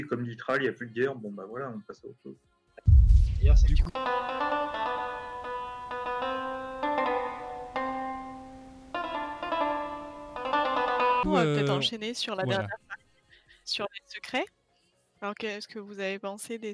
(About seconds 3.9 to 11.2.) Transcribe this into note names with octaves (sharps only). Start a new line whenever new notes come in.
C4
B3
C4
D4
D4
A3
B3
B3
B3
B3
B3
C4
D4
C4
B3
C4
F4
E4
D4
F4
E4
D4
B3
C4
D4
C4
B3
B3
B3